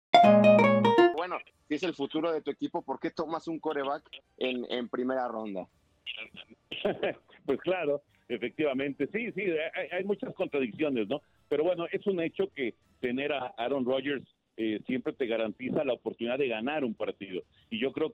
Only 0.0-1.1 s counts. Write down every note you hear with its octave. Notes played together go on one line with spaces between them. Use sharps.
F5
A#2 G#3 D#5
D#5
A#4
C#5
A#4
F4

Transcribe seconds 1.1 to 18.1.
bueno si es el futuro de tu equipo ¿por qué tomas un coreback en, en primera ronda? pues claro efectivamente sí sí hay, hay muchas contradicciones no pero bueno, es un hecho que tener a Aaron Rodgers eh, siempre te garantiza la oportunidad de ganar un partido. Y yo creo